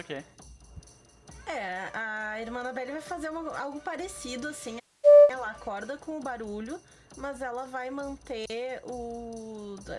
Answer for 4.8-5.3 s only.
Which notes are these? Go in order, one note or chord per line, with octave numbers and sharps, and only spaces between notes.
D5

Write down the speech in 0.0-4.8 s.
ok. É, a irmã da Belly vai fazer uma, algo parecido, assim.